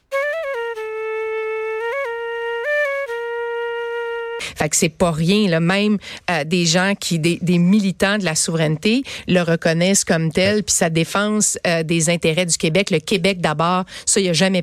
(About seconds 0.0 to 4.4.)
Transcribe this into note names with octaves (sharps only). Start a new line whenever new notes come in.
C#5
D5
E5
C#5
A#4
A4
A#4
C#5
A#4
D5
C#5
A#4